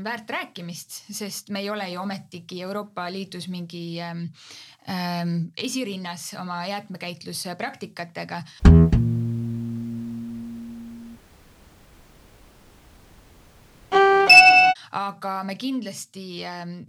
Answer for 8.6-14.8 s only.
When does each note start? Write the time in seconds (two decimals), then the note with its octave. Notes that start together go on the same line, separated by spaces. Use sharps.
8.65 E2
8.92 A#2
13.92 G4
14.30 F#5 E7